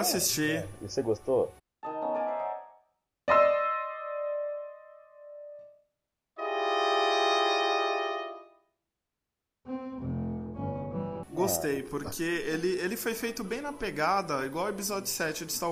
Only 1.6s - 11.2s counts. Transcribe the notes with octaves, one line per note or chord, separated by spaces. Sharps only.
D#3 D#5 A5
B3 C#4
A#4 D5 G#5
C5 E5
C5 D#5 F#5
D5 D#5 C6 E6
E4 F4 G4 G#4 D5 D#5
C4
F1 C3
G1 C#4
E3 G3